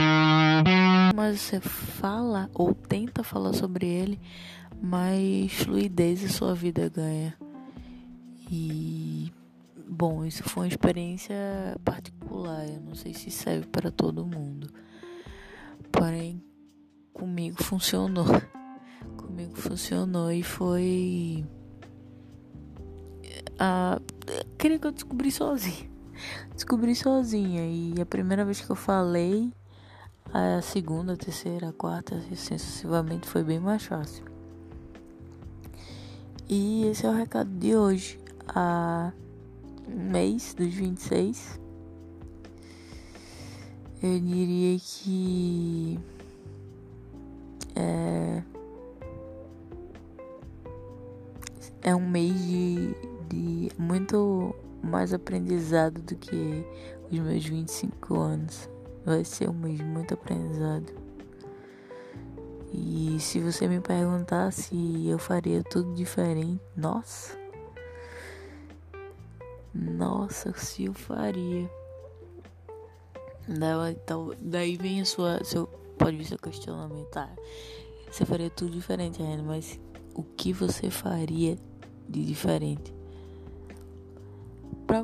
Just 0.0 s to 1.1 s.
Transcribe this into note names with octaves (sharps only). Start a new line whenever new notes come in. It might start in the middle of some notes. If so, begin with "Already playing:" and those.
Already playing: D#3
F#3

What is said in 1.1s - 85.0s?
mais você fala ou tenta falar sobre ele, mais fluidez a sua vida ganha. E bom, isso foi uma experiência particular, eu não sei se serve para todo mundo. Porém, comigo funcionou. Comigo funcionou e foi a queria que eu descobri sozinha. Descobri sozinha. E a primeira vez que eu falei, a segunda, a terceira, a quarta, assim sucessivamente foi bem mais fácil. E esse é o recado de hoje. A mês dos 26. Eu diria que é, é um mês de de muito mais aprendizado do que os meus 25 anos. Vai ser um mês muito aprendizado. E se você me perguntar se eu faria tudo diferente, nossa. Nossa, se eu faria. Daí, vem a sua. Seu, pode vir seu questionamento. Ah, você faria tudo diferente mas o que você faria de diferente? Para